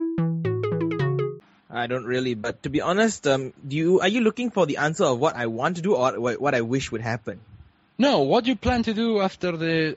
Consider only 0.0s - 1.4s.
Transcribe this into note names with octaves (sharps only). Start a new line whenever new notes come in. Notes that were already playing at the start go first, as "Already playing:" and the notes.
Already playing: E4
E3
A2 F#4
G#4
E3
E4
G#4
C#3 F#4
G#4